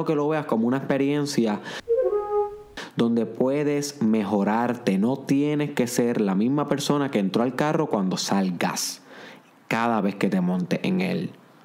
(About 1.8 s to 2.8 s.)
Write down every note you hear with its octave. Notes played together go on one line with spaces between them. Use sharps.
A#4
C5
F#4
G#4